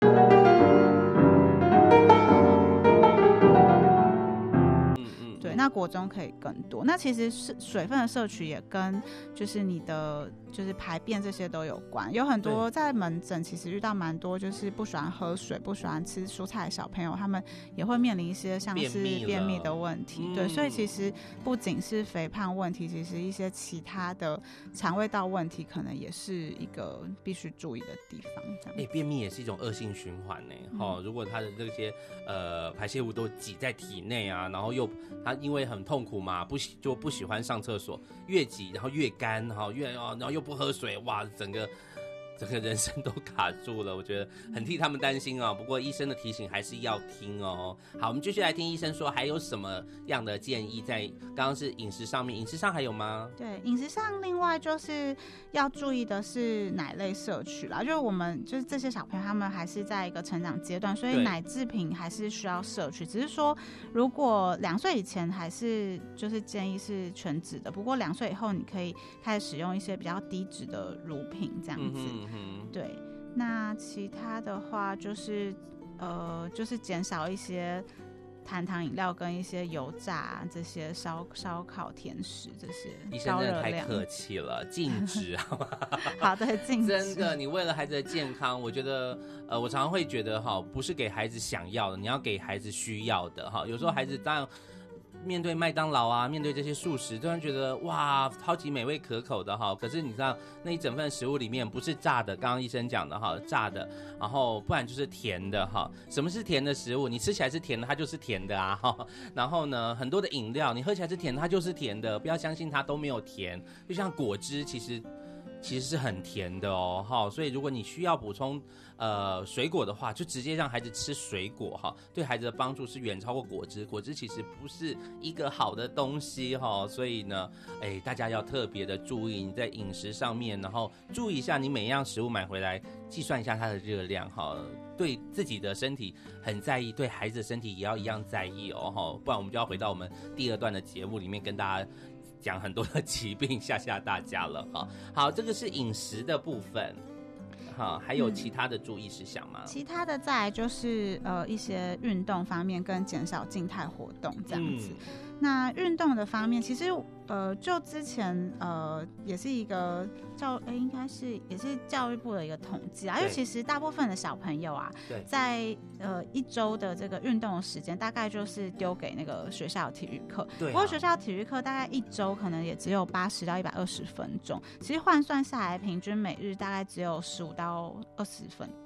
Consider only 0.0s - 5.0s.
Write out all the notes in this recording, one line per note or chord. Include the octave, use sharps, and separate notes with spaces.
B2 G3 A#3 G#4
F#4
G4
F4
G2 D3 F#3 A#3
F#2 C#3 E3 G3
F4
G#2 F3 G#3 F#4
A#4
A4
F#2 D3 G3 A#3
A2 F3 G#3 A#4
A4
G4
G#4
F2 C3 E3 G3 A#3 G4
F#4
F4
F#4
A2 F#3 A3
E2 C3 F3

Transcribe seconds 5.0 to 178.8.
嗯嗯。对，那国中可以更多。那其实是水分的摄取也跟就是你的就是排便这些都有关。有很多在门诊其实遇到蛮多就是不喜欢喝水、不喜欢吃蔬菜。菜小朋友他们也会面临一些像是便秘的问题，对，所以其实不仅是肥胖问题，其实一些其他的肠胃道问题可能也是一个必须注意的地方。哎、欸，便秘也是一种恶性循环呢。哈、嗯，如果他的这些呃排泄物都挤在体内啊，然后又他因为很痛苦嘛，不喜就不喜欢上厕所，越挤然后越干哈，越啊然后又不喝水，哇，整个。整个人生都卡住了，我觉得很替他们担心哦。不过医生的提醒还是要听哦。好，我们继续来听医生说，还有什么样的建议？在刚刚是饮食上面，饮食上还有吗？对，饮食上另外就是要注意的是奶类摄取啦。就是我们就是这些小朋友，他们还是在一个成长阶段，所以奶制品还是需要摄取。只是说，如果两岁以前还是就是建议是全脂的，不过两岁以后你可以开始使用一些比较低脂的乳品这样子。嗯嗯，对，那其他的话就是，呃，就是减少一些含糖饮料跟一些油炸这些烧烧烤甜食这些。医生真的太客气了，禁止 好吗？好的，禁止。真的，你为了孩子的健康，我觉得，呃，我常常会觉得哈，不是给孩子想要的，你要给孩子需要的哈。有时候孩子当然。面对麦当劳啊，面对这些素食，突然觉得哇，超级美味可口的哈。可是你知道，那一整份食物里面不是炸的，刚刚医生讲的哈，炸的，然后不然就是甜的哈。什么是甜的食物？你吃起来是甜的，它就是甜的啊哈。然后呢，很多的饮料，你喝起来是甜，它就是甜的，不要相信它都没有甜。就像果汁，其实。其实是很甜的哦，哈，所以如果你需要补充呃水果的话，就直接让孩子吃水果哈，对孩子的帮助是远超过果汁。果汁其实不是一个好的东西哈，所以呢，哎，大家要特别的注意你在饮食上面，然后注意一下你每样食物买回来，计算一下它的热量哈。对自己的身体很在意，对孩子的身体也要一样在意哦，哈，不然我们就要回到我们第二段的节目里面跟大家讲很多的疾病，吓吓大家了哈。好，这个是饮食的部分。好，还有其他的注意事项吗？嗯、其他的再来就是呃一些运动方面跟减少静态活动这样子。嗯、那运动的方面，其实。呃，就之前呃，也是一个教，哎、欸，应该是也是教育部的一个统计啊。因为其实大部分的小朋友啊，对在呃一周的这个运动的时间，大概就是丢给那个学校体育课。对、啊，不过学校体育课大概一周可能也只有八十到一百二十分钟，其实换算下来，平均每日大概只有十五到二十分，